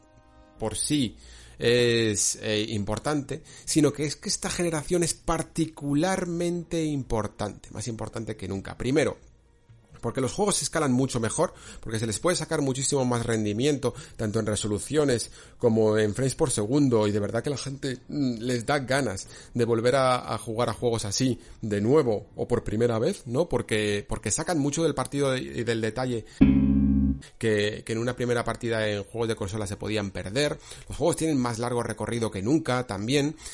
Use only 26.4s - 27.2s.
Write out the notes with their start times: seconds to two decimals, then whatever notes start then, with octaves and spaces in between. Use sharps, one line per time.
26.41 C#2 G#3 C4 C#4